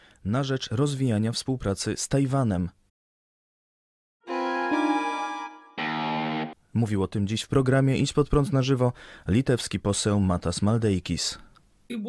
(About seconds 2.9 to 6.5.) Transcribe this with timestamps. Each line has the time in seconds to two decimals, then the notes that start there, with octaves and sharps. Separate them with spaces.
4.28 C4 F4 A#4 B4 G#5
4.71 D4 D#4 B5 D6
5.78 D#2